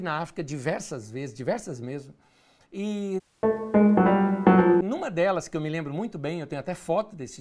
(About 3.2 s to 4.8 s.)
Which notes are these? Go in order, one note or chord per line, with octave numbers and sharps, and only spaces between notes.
A3
G#3
F#3
G3
F#3
F3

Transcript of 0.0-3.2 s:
na África diversas vezes, diversas mesmo. E